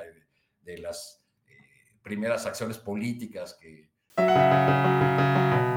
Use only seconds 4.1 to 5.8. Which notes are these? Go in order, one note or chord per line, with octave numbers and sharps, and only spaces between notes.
F#3 E5
F#5
C#3 E5
C#3
C#3
F#3
C#3
C#3
F#3
B2